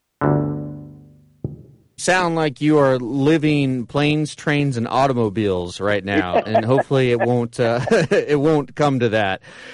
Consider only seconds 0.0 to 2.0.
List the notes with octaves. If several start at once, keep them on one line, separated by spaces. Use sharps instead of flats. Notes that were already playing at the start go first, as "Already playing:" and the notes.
G1 D2 D3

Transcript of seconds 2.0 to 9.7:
sound like you are living planes, trains, and automobiles right now, and hopefully it won't uh, it won't come to that.